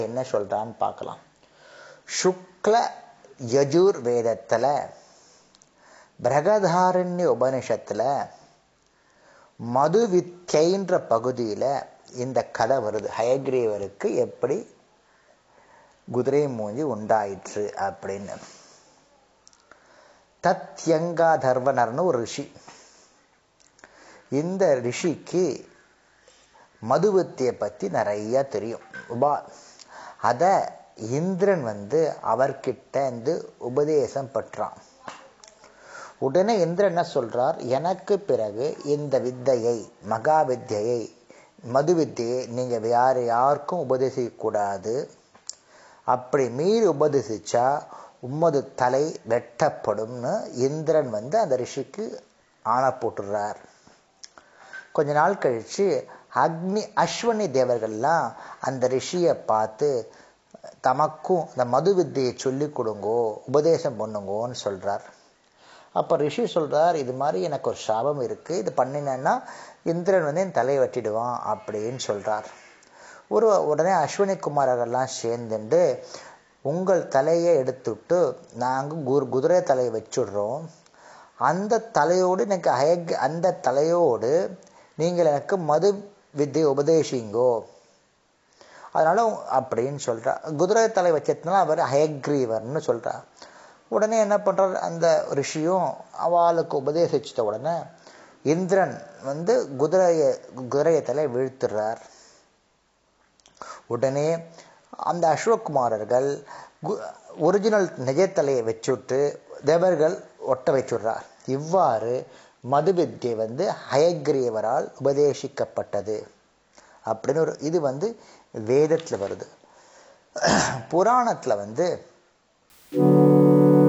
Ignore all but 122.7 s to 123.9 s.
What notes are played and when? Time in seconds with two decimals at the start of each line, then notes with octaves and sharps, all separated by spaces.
122.94 D3 F#3 B3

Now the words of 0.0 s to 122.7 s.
என்ன சொல்கிறான்னு பார்க்கலாம். சுக்ல யஜூர் வேதத்தில் பிரகதாரண்ய உபனிஷத்தில் மது வித்யைன்ற பகுதியில் இந்த கதை வருது. ஹயக்ரீவருக்கு எப்படி குதிரை மூஞ்சி உண்டாயிற்று அப்படின்னு. தத்யங்கா தர்வனர்னு ஒரு ரிஷி. இந்த ரிஷிக்கு மதுவத்தியை பற்றி நிறையா தெரியும். உபா அதை இந்திரன் வந்து அவர்கிட்ட வந்து உபதேசம் பெற்றான். உடனே இந்திரன் என்ன சொல்றார்? எனக்கு பிறகு இந்த வித்தையை மகா வித்தியை மது வித்தியை நீங்கள் யார் யாருக்கும் உபதேசிக்கக்கூடாது அப்படி மீறி உபதேசிச்சா உம்மது தலை வெட்டப்படும்னு இந்திரன் வந்து அந்த ரிஷிக்கு ஆணை போட்டுடுறார். கொஞ்ச நாள் கழித்து அக்னி அஸ்வனி தேவர்கள்லாம் அந்த ரிஷியை பார்த்து தமக்கும் இந்த மது வித்தியை சொல்லி கொடுங்கோ உபதேசம் பண்ணுங்கோன்னு சொல்கிறார் அப்போ ரிஷி சொல்கிறார் இது மாதிரி எனக்கு ஒரு சாபம் இருக்குது இது பண்ணினேன்னா இந்திரன் வந்து என் தலையை வெட்டிடுவான் அப்படின்னு சொல்கிறார் ஒரு உடனே அஸ்வினி குமாரரெல்லாம் சேர்ந்துட்டு உங்கள் தலையை எடுத்துட்டு நாங்கள் குரு குதிரை தலையை வச்சுடுறோம். அந்த தலையோடு எனக்கு அயக் அந்த தலையோடு நீங்கள் எனக்கு மது வித்தை உபதேசிங்கோ. அதனால் அப்படின்னு சொல்கிறார் குதிரை தலை வச்சதுனால அவர் ஹயக்ரீவர்னு சொல்கிறார் உடனே என்ன பண்ணுறார் அந்த ரிஷியும் அவளுக்கு உபதேசித்த உடனே இந்திரன் வந்து குதிரையை குதிரையை தலை வீழ்த்துறார். உடனே அந்த அஸ்வகுமாரர்கள் ஒரிஜினல் நிஜத்தலையை வச்சுட்டு தேவர்கள் ஒட்ட வச்சுடுறார் இவ்வாறு மதுவித்தியை வந்து ஹயக்ரீவரால் உபதேசிக்கப்பட்டது. அப்படின்னு ஒரு இது வந்து வேதத்தில் வருது. புராணத்தில் வந்து